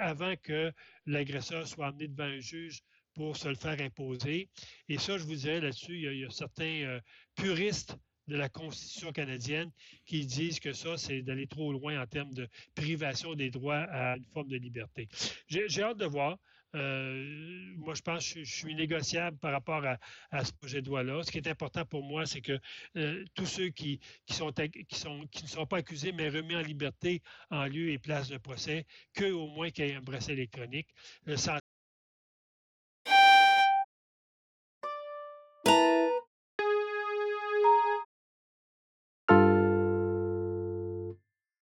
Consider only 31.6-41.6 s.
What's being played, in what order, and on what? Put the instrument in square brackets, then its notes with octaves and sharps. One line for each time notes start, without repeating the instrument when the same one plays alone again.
[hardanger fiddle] G5
[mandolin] D5
[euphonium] E4 [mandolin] A#4 A5 [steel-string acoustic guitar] B4 A#5
[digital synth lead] G#4
[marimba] A#5
[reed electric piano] G2 F4 A4 F6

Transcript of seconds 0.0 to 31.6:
avant que l'agresseur soit amené devant un juge pour se le faire imposer. Et ça, je vous dirais là-dessus, il y a, certains euh, puristes de la Constitution canadienne qui disent que ça, c'est d'aller trop loin en termes de privation des droits à une forme de liberté. J'ai hâte de voir. Euh, moi, je pense que je, je suis négociable par rapport à, à ce projet de loi-là. Ce qui est important pour moi, c'est que euh, tous ceux qui, qui, sont, qui, sont, qui ne sont pas accusés, mais remis en liberté en lieu et place de procès, qu'eux, au moins, qu'il y ait un bracelet électronique. Euh, sans